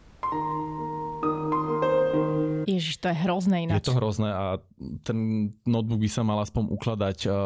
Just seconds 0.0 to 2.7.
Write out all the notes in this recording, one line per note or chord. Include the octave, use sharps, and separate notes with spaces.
C6
D#3 A#5
A#3
D#3 D#6
C6
A#3
C5
D#3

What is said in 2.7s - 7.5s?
Ježiš, to je hrozné ináč. Je to hrozné a ten notebook by sa mal aspoň ukladať